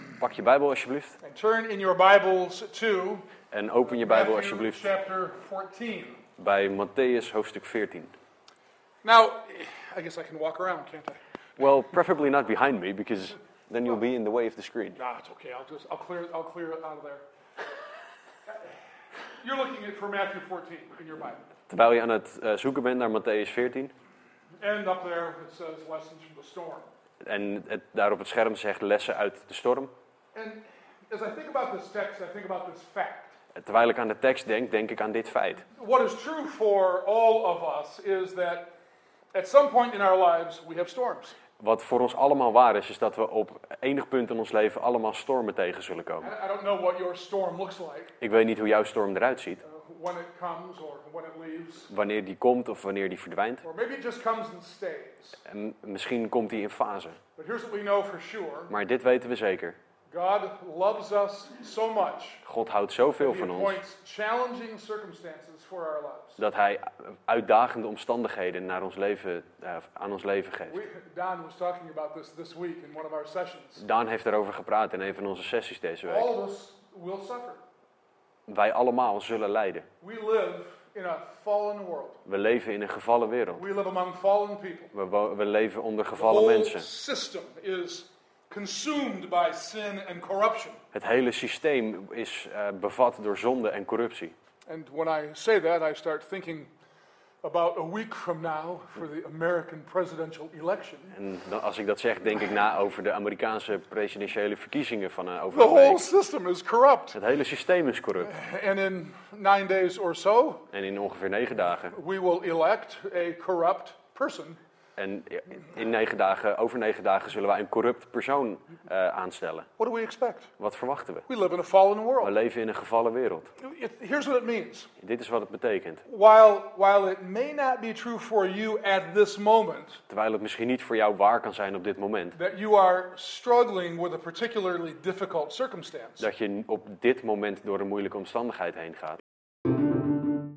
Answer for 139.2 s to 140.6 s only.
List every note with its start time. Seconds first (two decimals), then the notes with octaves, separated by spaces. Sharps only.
139.65 C3
139.78 D3
139.91 C3
140.04 D3
140.23 D3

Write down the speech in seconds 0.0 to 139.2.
Pak je Bijbel alsjeblieft. and turn in your Bibles to En open je Bijbel alsjeblieft chapter 14. bij Matthäus hoofdstuk 14. Now, I guess I can walk around, can't I? Well, preferably not behind me, because then you'll be in the way of the screen. Nah, it's okay. I'll just I'll clear I'll clear it out of there. You're looking at for Matthew 14 in your Bible, Terwijl je aan het eh, zoeken bent naar Matthäus 14, and up there it says lessons from the storm. en het daar op het scherm zegt lessen uit de storm. And as I think about this text, I think about this fact. Terwijl ik aan de tekst denk, denk ik aan dit feit. What is true for all of us is that at some point in our lives we have storms. Wat voor ons allemaal waar is, is dat we op enig punt in ons leven allemaal stormen tegen zullen komen. I don't know what your storm looks like, Ik weet niet hoe jouw storm eruit ziet, uh, when it comes or when it leaves, wanneer die komt of wanneer die verdwijnt. or maybe it just comes and stays. En misschien komt die in fase. But here's what we know for sure Maar dit weten we zeker. God loves us so much God houdt zoveel van ons appoints challenging circumstances for our lives. dat hij uitdagende omstandigheden naar ons leven, eh, aan ons leven geeft. We, Don was talking about this this week in one of our sessions. Daan heeft daarover gepraat in een van onze sessies deze week. All of us will suffer. Wij allemaal zullen lijden. We live in a fallen world. We leven in een gevallen wereld. We live among fallen people. We, wo- we leven onder gevallen mensen. system is consumed by sin and corruption. Het hele systeem is eh, bevat door zonde en corruptie. And when I say that, I start thinking about a week from now for the American presidential election. En dan, als ik dat zeg, denk ik na over de Amerikaanse presidentiële verkiezingen van eh, over The een whole week. system is corrupt. Het hele systeem is corrupt. And in nine days or so, En in ongeveer negen dagen. we will elect a corrupt person. En in negen dagen, over negen dagen zullen wij een corrupt persoon eh, aanstellen. What do we expect? Wat verwachten we? We live in a fallen We world. leven in een gevallen wereld. It- here's what it means. Dit is wat het betekent. While, while it may not be true for you at this moment, Terwijl het misschien niet voor jou waar kan zijn op dit moment. that you are struggling with a particularly difficult circumstance. Dat je op dit moment door een moeilijke omstandigheid heen gaat.